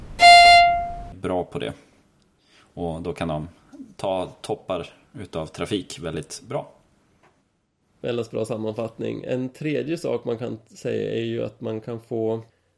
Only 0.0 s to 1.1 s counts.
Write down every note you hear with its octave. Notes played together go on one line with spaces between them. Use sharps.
F5